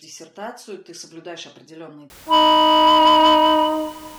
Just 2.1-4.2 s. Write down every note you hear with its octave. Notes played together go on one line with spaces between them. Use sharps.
D#4 B5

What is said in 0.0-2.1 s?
диссертацию, ты соблюдаешь определенные